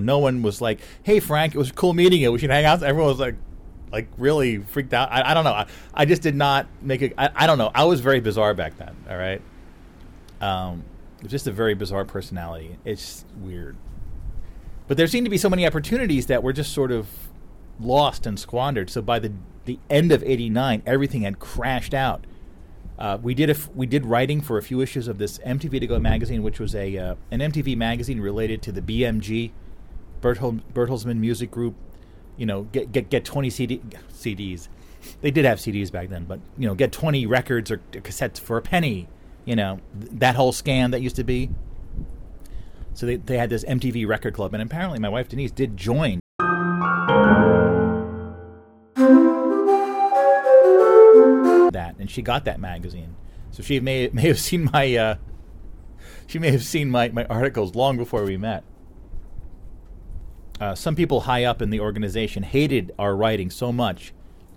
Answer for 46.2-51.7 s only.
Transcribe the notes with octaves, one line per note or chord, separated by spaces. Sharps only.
F3 D#6 G6
C#6 D6 E6 F6
C#2 A#4 C5 G#5 F6 G7
F2 A2 A3 A4 F#6
C4
E4
G4
G5
C#5
C5
F#4
A4
C4
F4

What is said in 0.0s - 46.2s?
No one was like, "Hey, Frank, it was cool meeting you. We should hang out." Everyone was like, like really freaked out. I, I don't know. I, I just did not make it. I, don't know. I was very bizarre back then. All right. Um, just a very bizarre personality. It's weird. But there seemed to be so many opportunities that were just sort of lost and squandered. So by the the end of '89, everything had crashed out. Uh, we did we did writing for a few issues of this MTV to Go magazine, which was a uh, an MTV magazine related to the BMG, Berthold, Bertelsmann Music Group. You know, get get get twenty CD, CDs. They did have CDs back then, but you know, get twenty records or cassettes for a penny. You know, th- that whole scam that used to be. So they, they had this MTV record club, and apparently my wife Denise did join